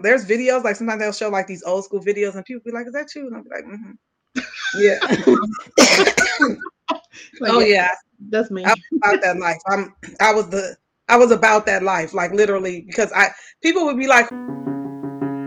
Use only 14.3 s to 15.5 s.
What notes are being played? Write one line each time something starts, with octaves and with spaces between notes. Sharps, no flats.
B3
C#3
C#3
C#3
C#3
C#3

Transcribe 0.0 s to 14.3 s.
there's videos like sometimes they'll show like these old school videos, and people be like, "Is that you?" And I'll be like, mm-hmm. "Yeah." like, oh yeah, that's me. I was about that life. I'm. I was the. I was about that life, like literally, because I people would be like,